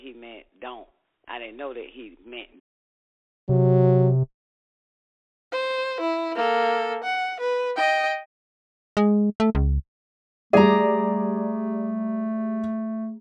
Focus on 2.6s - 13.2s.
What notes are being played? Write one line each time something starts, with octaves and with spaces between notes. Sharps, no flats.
C3 F#3
C5
E4
A#3 A4
F#5
B4
D#5 G5
G#3
A3
C#2
G3 A3 G#4 D5 A#5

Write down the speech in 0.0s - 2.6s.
he meant don't. I didn't know that he meant